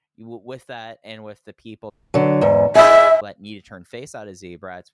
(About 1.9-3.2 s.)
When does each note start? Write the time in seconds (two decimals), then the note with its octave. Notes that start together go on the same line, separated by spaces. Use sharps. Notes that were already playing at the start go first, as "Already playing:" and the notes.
2.14 D3 F#3
2.41 E2 G#2
2.75 G#4 D#5 E5